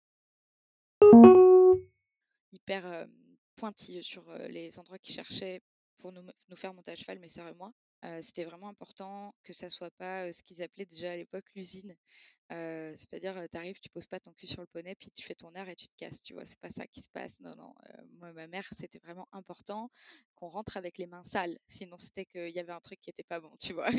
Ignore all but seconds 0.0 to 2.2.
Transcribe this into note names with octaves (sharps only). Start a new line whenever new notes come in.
G#4
A#3
F#4
F#4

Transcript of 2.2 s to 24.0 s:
hyper pointilleux sur les endroits qu'ils cherchaient pour nous, nous, faire monter à cheval, mes sœurs et moi c'était vraiment important que ça soit pas ce qu'ils appelaient déjà à l'époque l'usine. C'est-à-dire, tu arrives, tu poses pas ton cul sur le poney, puis tu fais ton heure et tu te casses, tu vois. C'est pas ça qui se passe. Non, non. moi, ma mère, c'était vraiment important qu'on rentre avec les mains sales. Sinon, c'était qu'il y avait un truc qui était pas bon, tu vois?